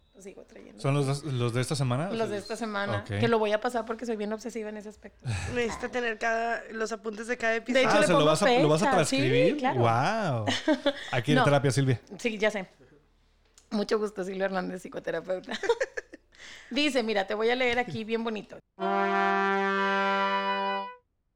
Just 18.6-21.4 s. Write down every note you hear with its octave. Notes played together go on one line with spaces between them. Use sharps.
G3 F4
B4